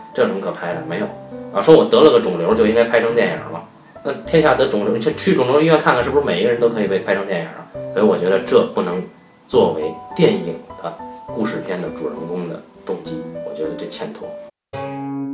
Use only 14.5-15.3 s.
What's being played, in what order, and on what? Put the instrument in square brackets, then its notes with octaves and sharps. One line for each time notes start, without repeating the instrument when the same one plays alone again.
[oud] C#3 A#3 C#4